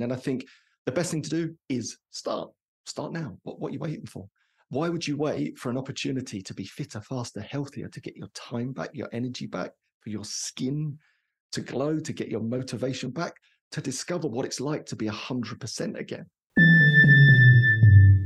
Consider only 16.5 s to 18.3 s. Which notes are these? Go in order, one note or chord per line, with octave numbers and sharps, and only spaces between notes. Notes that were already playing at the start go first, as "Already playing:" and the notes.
E3 A6
D3
C#3
B2
A2
G2